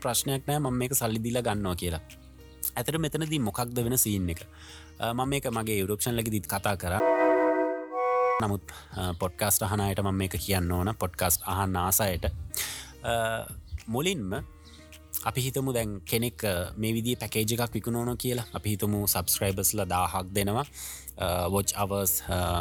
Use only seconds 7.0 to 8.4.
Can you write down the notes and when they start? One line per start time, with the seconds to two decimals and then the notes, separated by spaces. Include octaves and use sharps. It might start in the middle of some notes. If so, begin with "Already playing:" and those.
Already playing: D#4 F#4 B4 E5
7.90 B4 F#5 C#6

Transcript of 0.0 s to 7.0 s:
ප්‍රශ්නයක් නෑ ම මේක සල්ලිදිල ගන්නවා කියලා. ඇතර මෙතනදී මොකක්ද වෙන සීන් එක? මම මේක මගේ යුරපෂන් ලක දිත් කතා කර.